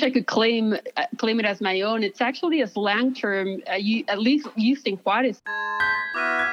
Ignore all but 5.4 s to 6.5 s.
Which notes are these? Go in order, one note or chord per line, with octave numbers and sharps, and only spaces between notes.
G#3 A5 G#6
G6 B6
B3 E4 F#4 D6 F6 D#7
G#6